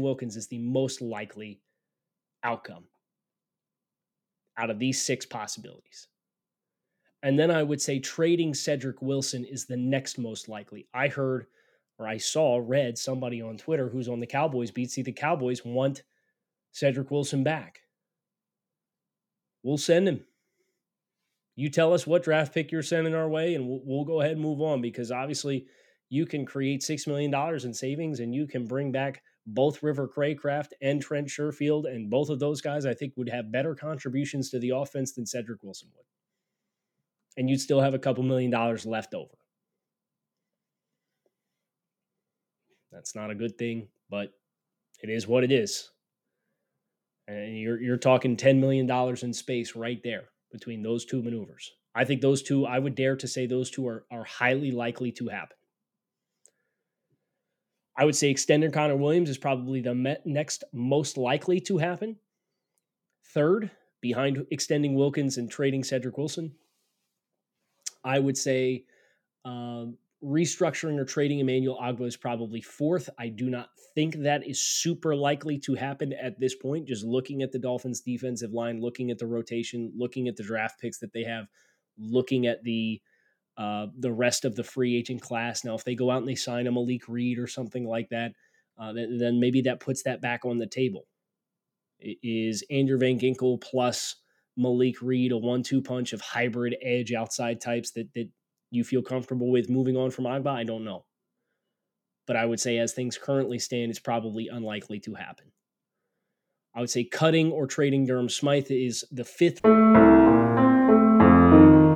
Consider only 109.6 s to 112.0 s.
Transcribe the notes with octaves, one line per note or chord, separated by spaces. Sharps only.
A3
C2
A#2
C4
A3
F2
D#3